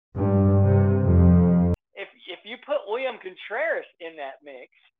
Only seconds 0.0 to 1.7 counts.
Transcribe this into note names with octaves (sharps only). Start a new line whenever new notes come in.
G2
C3
F2